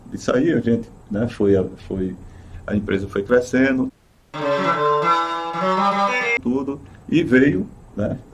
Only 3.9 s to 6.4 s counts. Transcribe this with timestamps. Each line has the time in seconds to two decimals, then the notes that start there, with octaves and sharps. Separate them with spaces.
4.34 D3
4.41 C#3
4.57 F#3
4.64 E3
4.72 D3
5.02 E3
5.53 E3
5.61 F#3
5.77 G3
5.91 G3
6.07 B3
6.21 A#3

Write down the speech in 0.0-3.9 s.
disso aí, a gente né, foi, foi, a empresa foi crescendo,